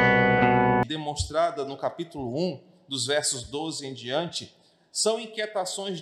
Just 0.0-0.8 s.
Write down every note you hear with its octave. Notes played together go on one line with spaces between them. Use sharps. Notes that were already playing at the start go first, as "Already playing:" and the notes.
Already playing: C2 B2 B3
C2 B2